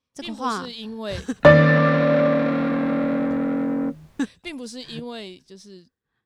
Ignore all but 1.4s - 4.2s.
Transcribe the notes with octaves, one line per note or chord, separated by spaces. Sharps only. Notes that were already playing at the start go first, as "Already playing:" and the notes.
D#3 A#3 C4 C#4 D5 A6